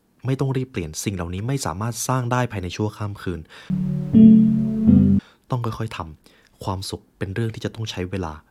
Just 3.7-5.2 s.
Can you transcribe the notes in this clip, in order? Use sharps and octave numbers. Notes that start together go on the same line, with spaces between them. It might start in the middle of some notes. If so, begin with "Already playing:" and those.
Already playing: D3 F#3
C#3 F#3 A3
F#2 C#3 G3 B3